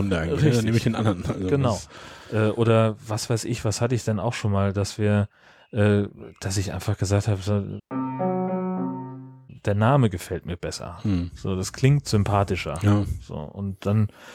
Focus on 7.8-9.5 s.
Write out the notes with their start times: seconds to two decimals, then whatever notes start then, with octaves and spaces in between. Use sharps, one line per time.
7.91 C3
8.19 F#3
8.48 F#3
8.77 C3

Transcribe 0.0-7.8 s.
Hunde eigentlich. richtig. Dann nehme ich den anderen. Also Genau. Äh, oder was weiß ich, was hatte ich denn auch schon mal, dass wir, äh, dass ich einfach gesagt habe, so,